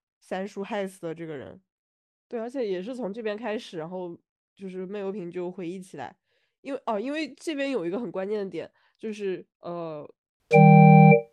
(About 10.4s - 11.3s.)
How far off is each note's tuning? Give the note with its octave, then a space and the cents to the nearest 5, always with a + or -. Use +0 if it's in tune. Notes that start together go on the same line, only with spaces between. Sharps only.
D#3 +0 G3 -15 G5 +0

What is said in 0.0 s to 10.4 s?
三叔害死了这个人。对，而且也是从这边开始，然后就是闷油瓶就回忆起来，因为哦，因为这边有一个很关键的点，就是呃，